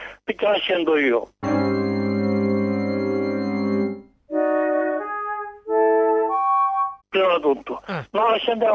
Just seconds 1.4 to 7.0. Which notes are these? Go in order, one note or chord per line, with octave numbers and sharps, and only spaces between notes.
G#2 G3 C4 C#4 C7
D#4 F#4 D5
G#4
E4 A4
G5 C#6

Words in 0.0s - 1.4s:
perché la scendo io,